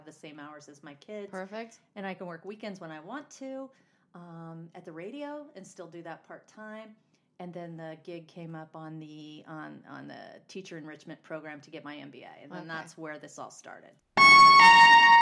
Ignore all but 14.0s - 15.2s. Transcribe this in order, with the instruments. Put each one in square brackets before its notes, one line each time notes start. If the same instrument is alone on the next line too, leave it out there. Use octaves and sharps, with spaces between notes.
[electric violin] C#6
A#5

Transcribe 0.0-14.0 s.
the same hours as my kids Perfect. and I can work weekends when I want to um, at the radio and still do that part time. And then the gig came up on the on on the teacher enrichment program to get my MBA, and then Okay. that's where this all started.